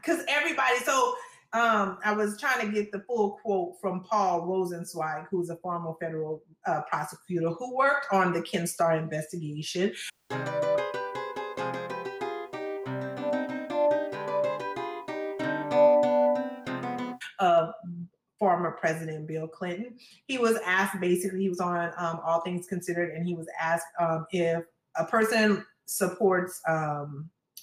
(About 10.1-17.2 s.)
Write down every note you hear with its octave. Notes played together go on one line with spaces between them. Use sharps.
C3 D#3 G3 G#4 C5
B4 D5
B4 D5
G#4 C5
G4 B4
G#4 C5
G#4 C5
C3 F3 G#3 G#4 C5
G#4 C5
G4 B4
G4 B4
F4 G#4
D#4 G4
C3 G3
C4
B3 D4
C4 D#4
C4 D#4
D4 F4
D#4 G4
D3 G#3 G4 B4
B4 D5
G#4 C5
G4 B4
F4 G#4
D#4 G4
D3 G3 C4 D#4
B3 D4
B3 D4
C4
C3 F3 G#3 C4
B3
B3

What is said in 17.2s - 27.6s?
of former President Bill Clinton. He was asked basically, he was on um, All Things Considered, and he was asked um, if a person supports. Um,